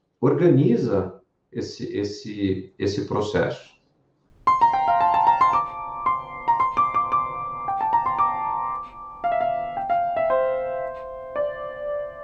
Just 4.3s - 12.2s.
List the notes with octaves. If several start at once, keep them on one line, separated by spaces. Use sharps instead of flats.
C6
A#5
G5
F5
A5
A5
A#5
C6
D6
C6
A#5
C6
D6
D6
D6
G5
A5
A#5
C6
D6
F5
E5
F5
G5
F5
E5
C5
D5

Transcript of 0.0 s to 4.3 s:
organiza esse, esse, esse processo.